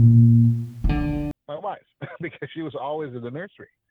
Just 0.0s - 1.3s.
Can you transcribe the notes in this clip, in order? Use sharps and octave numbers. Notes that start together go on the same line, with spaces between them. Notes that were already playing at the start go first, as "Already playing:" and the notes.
Already playing: A#2
D#3
D3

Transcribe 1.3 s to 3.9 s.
my wife because she was always in the nursery.